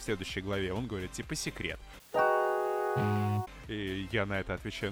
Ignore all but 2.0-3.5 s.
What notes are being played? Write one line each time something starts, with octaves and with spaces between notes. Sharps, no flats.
F#4 G#4 B4 D#5 G5 A#5
C#2 G#2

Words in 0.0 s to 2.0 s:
следующей главе, он говорит, типа, секрет.